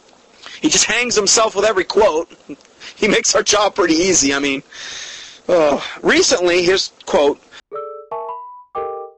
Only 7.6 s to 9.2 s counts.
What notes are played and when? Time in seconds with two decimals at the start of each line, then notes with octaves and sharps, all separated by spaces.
7.72 G#4 A4 D5 E6
8.11 A#4 E5 G#5 A5 C#6
8.29 B5
8.75 G4 A4 A#4 D#5 G5 D6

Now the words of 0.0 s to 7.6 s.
He just hangs himself with every quote. He makes our job pretty easy. I mean, uh, recently, here's quote,